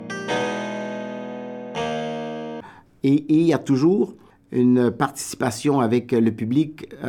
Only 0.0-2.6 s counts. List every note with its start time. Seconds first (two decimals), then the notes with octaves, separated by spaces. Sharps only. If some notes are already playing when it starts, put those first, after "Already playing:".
Already playing: A#1 G#2
0.10 G4
0.28 E2 B2 G#3 B3 D#4
1.75 D#2 D#3 A#3